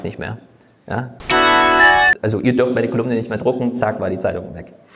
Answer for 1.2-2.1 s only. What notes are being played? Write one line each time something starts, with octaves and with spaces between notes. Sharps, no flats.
B3 D4 E4 F#4 A4
D5 G#5 A6